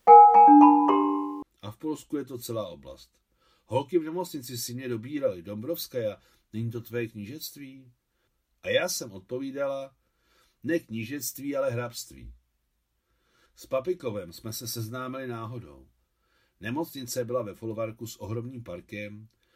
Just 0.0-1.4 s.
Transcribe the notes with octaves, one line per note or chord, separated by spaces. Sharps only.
A#4 F#5 G#5
G#5 A#5
D4
A5 B5
G4 A#5 C6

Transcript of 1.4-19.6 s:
a v Polsku je to celá oblast. Holky v nemocnici si mě dobírali, Dombrovskaja, není to tvé knížectví? A já jsem odpovídala, ne knížectví, ale hrabství. S Papikovem jsme se seznámili náhodou. Nemocnice byla ve folvarku s ohromným parkem,